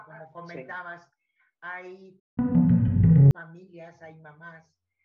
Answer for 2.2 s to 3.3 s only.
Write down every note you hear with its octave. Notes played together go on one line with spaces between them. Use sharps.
B3
F3
A#2
G1
E3
C#3